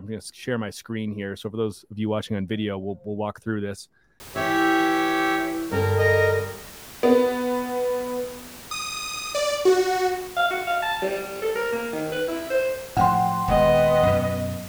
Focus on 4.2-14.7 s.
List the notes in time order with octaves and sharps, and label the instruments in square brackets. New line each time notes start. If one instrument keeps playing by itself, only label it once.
[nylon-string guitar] E3 [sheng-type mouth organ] G4 C#5 E5
[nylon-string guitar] G2 D3 A4 [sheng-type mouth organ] A#4
[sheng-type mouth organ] A#4 D#5
[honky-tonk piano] B3
[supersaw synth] D#6
D5
F#4
[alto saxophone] F5
F#4
F5
A5
G3
A4
A#4
A#3
D#3
B4
E4
C5
[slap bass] A2 F3 [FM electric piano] F#5 G5 C6
[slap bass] D#1 G#3 [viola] B3 D#5
[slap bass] F#2 B2